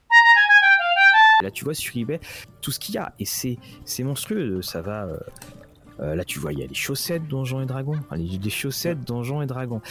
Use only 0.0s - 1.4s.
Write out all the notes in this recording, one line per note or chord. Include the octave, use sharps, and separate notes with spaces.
A#5
A#5
G#5
G#5
G5
F5
G5
A5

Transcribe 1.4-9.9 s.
Là tu vois sur eBay tout ce qu'il y a et c'est c'est monstrueux ça va euh, euh, là, tu vois, il y a les chaussettes Donjons et Dragons. Enfin, les, chaussettes Donjons et Dragons.